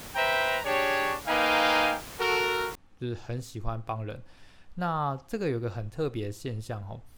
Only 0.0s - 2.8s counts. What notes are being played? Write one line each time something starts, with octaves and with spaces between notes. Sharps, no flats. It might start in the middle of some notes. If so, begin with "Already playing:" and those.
B4 C5 E5 G5 A#5
D4 G4 G#4 C#5
A#3 D#4 B4 F5 G5 G#5
F#4 A4 A#4